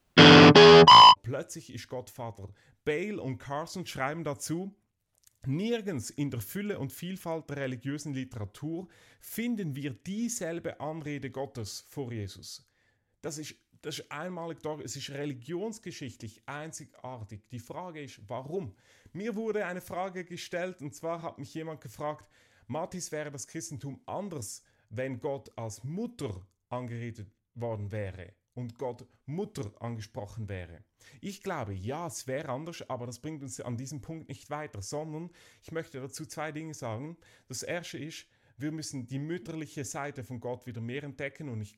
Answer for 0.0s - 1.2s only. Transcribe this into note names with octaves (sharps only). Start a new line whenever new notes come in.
E2 D3
E2 G#4
B5 C6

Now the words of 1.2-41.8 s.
Plötzlich ist Gott Vater. Bale und Carson schreiben dazu, Nirgends in der Fülle und Vielfalt der religiösen Literatur finden wir dieselbe Anrede Gottes vor Jesus. Das ist, das ist einmalig da, es ist religionsgeschichtlich einzigartig. Die Frage ist, warum? Mir wurde eine Frage gestellt und zwar hat mich jemand gefragt, Mathis, wäre das Christentum anders, wenn Gott als Mutter angeredet worden wäre? und Gott Mutter angesprochen wäre. Ich glaube, ja, es wäre anders, aber das bringt uns an diesem Punkt nicht weiter, sondern ich möchte dazu zwei Dinge sagen. Das erste ist, wir müssen die mütterliche Seite von Gott wieder mehr entdecken und ich